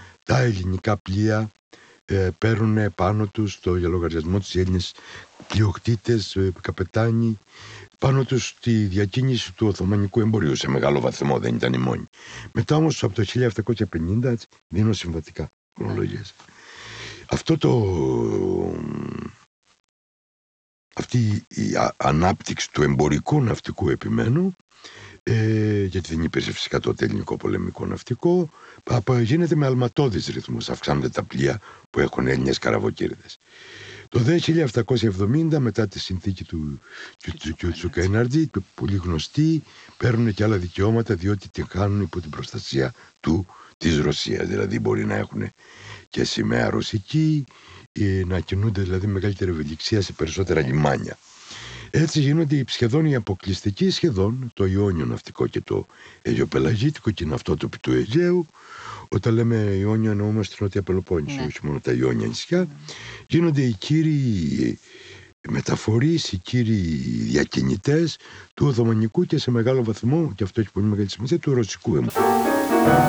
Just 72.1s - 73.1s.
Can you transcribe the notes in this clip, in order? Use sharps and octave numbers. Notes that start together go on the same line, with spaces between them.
A#3 F#4 G4 A4 G5
C#4 D#4 G#4
A#3 E4 F#4
C#2 D#3 B3 D5 F#5 F#6